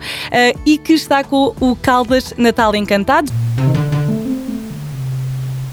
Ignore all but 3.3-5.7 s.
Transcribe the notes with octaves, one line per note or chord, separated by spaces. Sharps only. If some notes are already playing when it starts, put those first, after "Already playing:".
Already playing: A#2
C3
D#3
D3
D3
A3
C4
A3
D3
C3